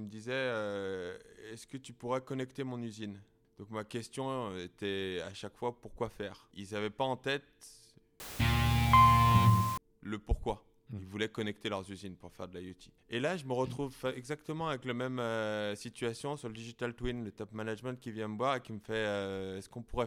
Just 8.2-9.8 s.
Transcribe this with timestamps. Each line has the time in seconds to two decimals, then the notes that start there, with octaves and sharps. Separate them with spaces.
8.40 D2 A#2
8.93 C6
9.34 F#2 A2 F#3